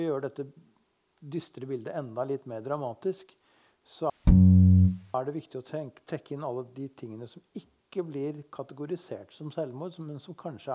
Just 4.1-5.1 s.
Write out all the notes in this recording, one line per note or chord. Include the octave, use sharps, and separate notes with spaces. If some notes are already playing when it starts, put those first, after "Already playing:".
F#2